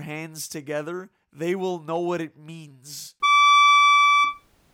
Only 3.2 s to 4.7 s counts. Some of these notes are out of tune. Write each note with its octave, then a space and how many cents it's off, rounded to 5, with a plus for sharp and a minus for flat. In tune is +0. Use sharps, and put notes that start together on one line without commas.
D6 -25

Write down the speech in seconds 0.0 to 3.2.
hands together. They will know what it means."